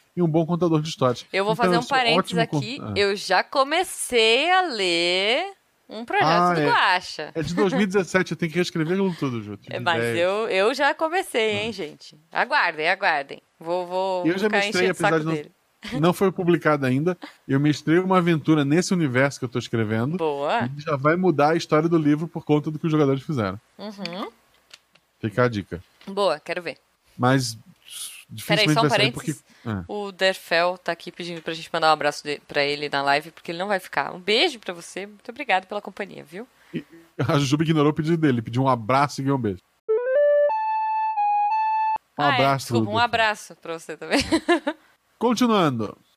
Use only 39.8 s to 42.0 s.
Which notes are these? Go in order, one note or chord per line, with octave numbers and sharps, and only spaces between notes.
A4
B4
C5
D5
A5
G#5
A5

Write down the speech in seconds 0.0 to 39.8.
e um bom contador de histórias. Eu vou então, fazer um parênteses aqui. Cont... Ah. Eu já comecei a ler um projeto ah, do é. Guacha. É de 2017, eu tenho que reescrever tudo, Júlio. É, mas eu, eu já comecei, hein, ah. gente. Aguardem, aguardem. Vou, vou eu já mestrei, apesar de não, dele. não foi publicado ainda. Eu mestrei uma aventura nesse universo que eu estou escrevendo. Boa. E já vai mudar a história do livro por conta do que os jogadores fizeram. Uhum. Fica a dica. Boa, quero ver. Mas Peraí, só um parênteses. Porque... É. O Derfel tá aqui pedindo pra gente mandar um abraço de, pra ele na live, porque ele não vai ficar. Um beijo pra você. Muito obrigado pela companhia, viu? E a Jujuba ignorou o pedido dele. Pediu um abraço e um beijo.